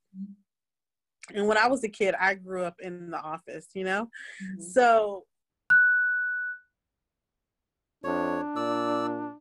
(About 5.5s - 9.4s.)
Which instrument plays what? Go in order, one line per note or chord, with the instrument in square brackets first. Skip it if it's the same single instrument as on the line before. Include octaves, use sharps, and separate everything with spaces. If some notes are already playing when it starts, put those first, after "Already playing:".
[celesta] F#6
[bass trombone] F2 [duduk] D4 [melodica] C#5
[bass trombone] A#2 [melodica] D5 E6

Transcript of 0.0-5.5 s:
And when I was a kid, I grew up in the office, you know. Mm-hmm. So